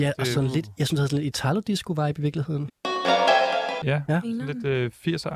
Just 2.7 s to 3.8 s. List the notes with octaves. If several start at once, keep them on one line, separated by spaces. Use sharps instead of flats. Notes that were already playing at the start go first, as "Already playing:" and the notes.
F#4
F#3 B4 D5 F5 A#5
A4 C5 E5 G5 G#5
F5
B4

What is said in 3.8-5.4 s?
Ja, Ja. lidt øh, 80'er-agtigt ja.